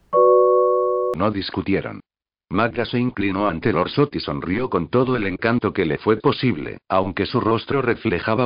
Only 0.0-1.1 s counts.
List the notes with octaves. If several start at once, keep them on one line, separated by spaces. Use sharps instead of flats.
F#4 B4 D5 C#6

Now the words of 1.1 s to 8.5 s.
no discutieron. Magda se inclinó ante el Orsot y sonrió con todo el encanto que le fue posible, aunque su rostro reflejaba